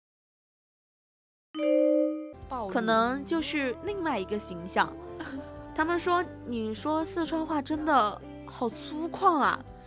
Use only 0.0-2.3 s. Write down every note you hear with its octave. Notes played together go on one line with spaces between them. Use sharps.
D#4 C5 D5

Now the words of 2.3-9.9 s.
可能就是另外一个形象。他们说你说四川话真的好粗犷啊，